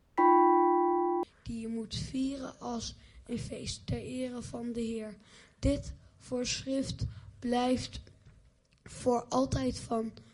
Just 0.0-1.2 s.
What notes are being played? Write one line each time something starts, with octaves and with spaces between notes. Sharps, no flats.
D#4 F4 G5 B5 C#6 B6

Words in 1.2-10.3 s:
die je moet vieren als een feest ter ere van de Heer. Dit voorschrift blijft voor altijd van